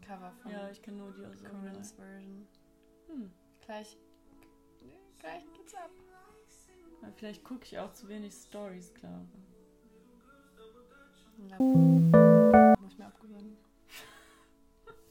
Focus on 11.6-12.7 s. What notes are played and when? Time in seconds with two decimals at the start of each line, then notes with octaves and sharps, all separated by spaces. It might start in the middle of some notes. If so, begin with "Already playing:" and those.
Already playing: C4
11.75 E3
12.14 A3 B4 D5
12.53 A3 D5 F#5